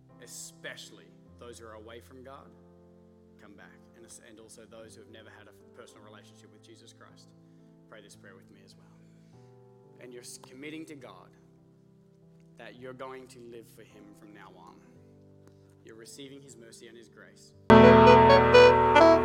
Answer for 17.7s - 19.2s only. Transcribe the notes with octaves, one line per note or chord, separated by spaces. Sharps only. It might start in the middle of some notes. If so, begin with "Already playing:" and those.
Already playing: E2 B2 A3
B4
B4
C#5
B4
D4
E4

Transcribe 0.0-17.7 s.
especially those who are away from God come back, and, and also those who have never had a personal relationship with Jesus Christ. Pray this prayer with me as well. And you're committing to God that you're going to live for Him from now on. You're receiving His mercy and His grace,